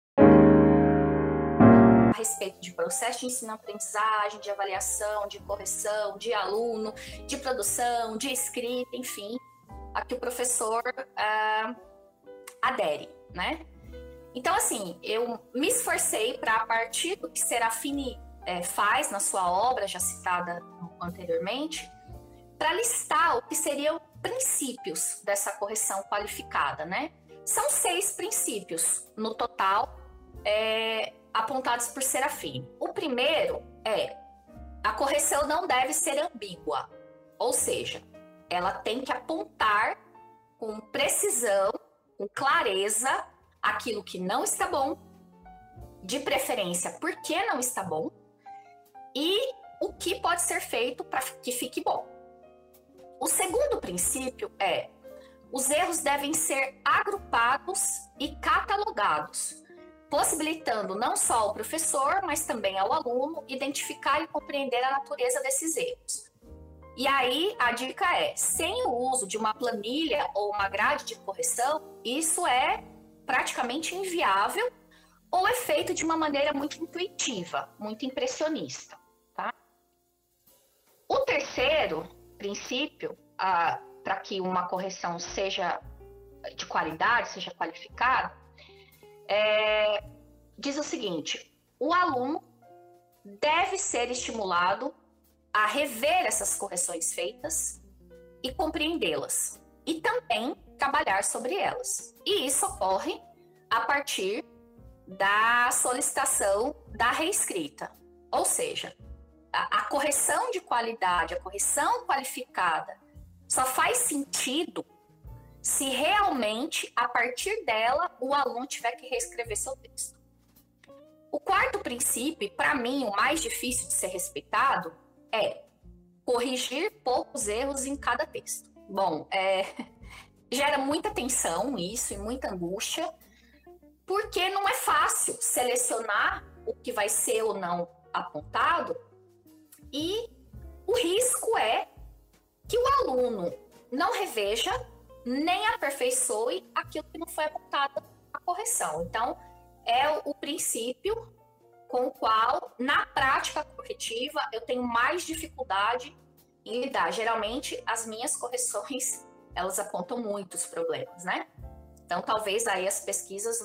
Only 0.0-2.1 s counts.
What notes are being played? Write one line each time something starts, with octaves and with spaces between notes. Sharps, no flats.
D#2 D#3 G#3 C#4
C2 A#2 G3 A#3 C#4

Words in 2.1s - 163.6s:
respeito de processo de ensino-aprendizagem, de avaliação, de correção, de aluno, de produção, de escrita, enfim, a que o professor uh, adere, né? Então, assim, eu me esforcei para, a partir do que Serafine é, faz na sua obra, já citada anteriormente, para listar o que seriam princípios dessa correção qualificada, né? São seis princípios no total é, apontados por Serafim. O primeiro é a correção não deve ser ambígua, ou seja, ela tem que apontar com precisão, com clareza, aquilo que não está bom, de preferência por que não está bom, e o que pode ser feito para que fique bom. O segundo princípio é os erros devem ser agrupados e catalogados, possibilitando não só ao professor, mas também ao aluno identificar e compreender a natureza desses erros. E aí a dica é: sem o uso de uma planilha ou uma grade de correção, isso é praticamente inviável ou é feito de uma maneira muito intuitiva, muito impressionista. Tá? O terceiro princípio, ah, para que uma correção seja de qualidade, seja qualificada, é, diz o seguinte: o aluno deve ser estimulado a rever essas correções feitas e compreendê-las, e também trabalhar sobre elas. E isso ocorre a partir da solicitação da reescrita, ou seja, a, a correção de qualidade, a correção qualificada só faz sentido se realmente, a partir dela, o aluno tiver que reescrever seu texto. O quarto princípio, para mim, o mais difícil de ser respeitado, é corrigir poucos erros em cada texto. Bom, é, gera muita tensão isso e muita angústia, porque não é fácil selecionar o que vai ser ou não apontado, e o risco é que o aluno não reveja nem aperfeiçoe aquilo que não foi apontado na correção. Então, é o princípio com o qual, na prática corretiva, eu tenho mais dificuldade em lidar. Geralmente, as minhas correções, elas apontam muitos problemas, né? Então, talvez aí as pesquisas